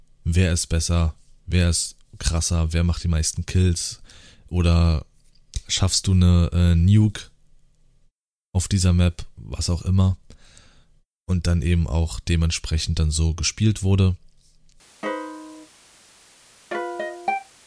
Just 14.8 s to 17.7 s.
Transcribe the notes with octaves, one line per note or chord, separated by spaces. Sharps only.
D#4 B4 C5
F4 B4 D5
D#5
G5